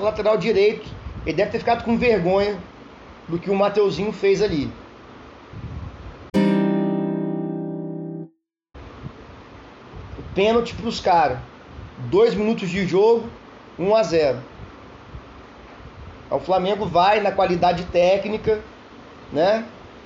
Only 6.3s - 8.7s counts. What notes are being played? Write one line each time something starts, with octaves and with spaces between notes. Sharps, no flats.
E3 G3 C4 D4 D#4